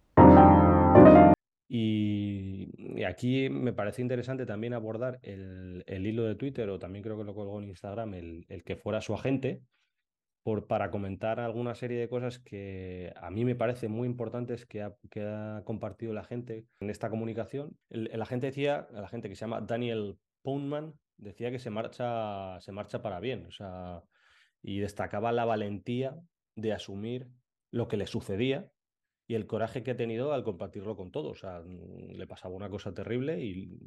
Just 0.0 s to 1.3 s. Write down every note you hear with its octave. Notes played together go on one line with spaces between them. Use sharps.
F2 D#3 G3 D4 A#5
G5
F2 D#3 G3 D4 F4 D5
D#5
F5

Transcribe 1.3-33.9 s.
Y, aquí me parece interesante también abordar el, hilo de Twitter, o también creo que lo colgó en Instagram, el, el que fuera su agente, para comentar alguna serie de cosas que a mí me parecen muy importantes que ha, compartido la gente en esta comunicación. El, el, decía, la gente que se llama Daniel Poundman, decía que se marcha, se marcha para bien, o sea, y destacaba la valentía de asumir lo que le sucedía y el coraje que ha tenido al compartirlo con todos. O sea, le pasaba una cosa terrible y,